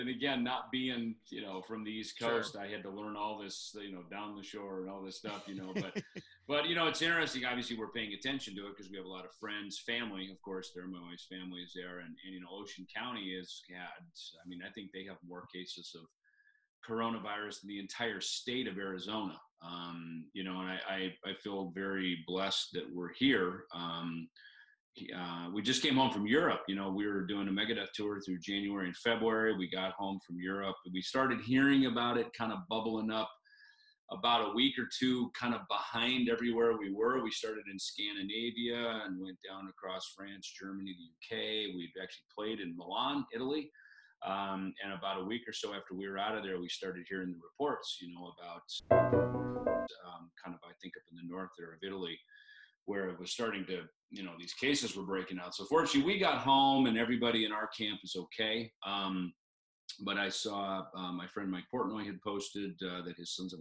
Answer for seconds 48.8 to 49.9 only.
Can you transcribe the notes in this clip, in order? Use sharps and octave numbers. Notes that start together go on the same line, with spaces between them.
B2 C5 E5
B2 B4 D5
B3
B3
C5 E5